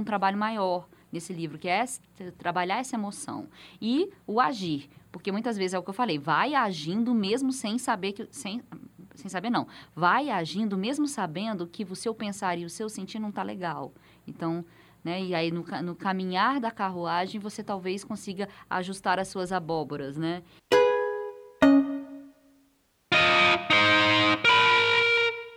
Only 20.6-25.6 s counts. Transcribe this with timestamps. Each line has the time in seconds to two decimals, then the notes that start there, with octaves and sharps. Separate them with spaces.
20.72 G#4 B4
21.62 C#4 D#5
23.12 F4 D#5
23.70 D#4 C5
24.45 A#4 B5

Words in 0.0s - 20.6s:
um trabalho maior nesse livro, que é trabalhar essa emoção. E o agir, porque muitas vezes é o que eu falei, vai agindo mesmo sem saber que... Sem, sem saber não, vai agindo mesmo sabendo que o seu pensar e o seu sentir não está legal. Então, né? E aí no, no caminhar da carruagem você talvez consiga ajustar as suas abóboras, né?